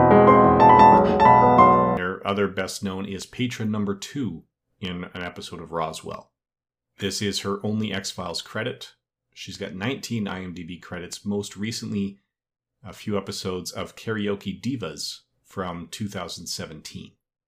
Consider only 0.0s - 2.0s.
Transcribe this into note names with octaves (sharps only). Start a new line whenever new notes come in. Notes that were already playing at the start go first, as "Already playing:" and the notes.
Already playing: E2 B2 C4 B5
G#3
C4 C6
E2
B2 A5
B5
G#3 A5
B1
B1
A5
B2 B5
B3
B1 C6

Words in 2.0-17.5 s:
her other best known is patron number two in an episode of Roswell. This is her only X Files credit. She's got 19 IMDb credits, most recently, a few episodes of Karaoke Divas from 2017.